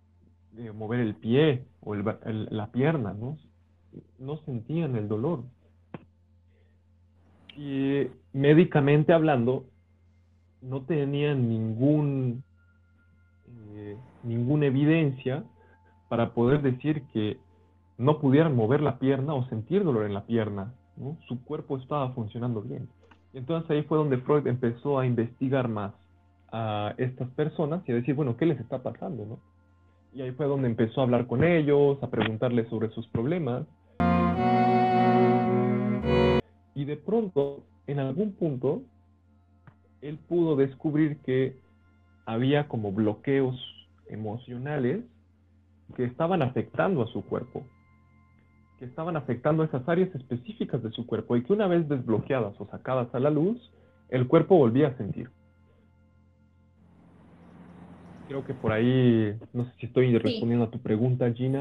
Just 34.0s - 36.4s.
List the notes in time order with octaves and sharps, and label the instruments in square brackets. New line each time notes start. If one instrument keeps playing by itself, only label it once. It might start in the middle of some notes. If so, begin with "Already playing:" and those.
Already playing: [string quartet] F2 F3 A#3 F4
B2 F#3 A#3 F#4
B2 F#3 A#3
B2 G#3
D#2 C#3 F#3 A#3 B4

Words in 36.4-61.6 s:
Y de pronto, en algún punto, él pudo descubrir que había como bloqueos emocionales que estaban afectando a su cuerpo que estaban afectando esas áreas específicas de su cuerpo y que una vez desbloqueadas o sacadas a la luz, el cuerpo volvía a sentir. Creo que por ahí, no sé si estoy respondiendo a tu pregunta, Gina.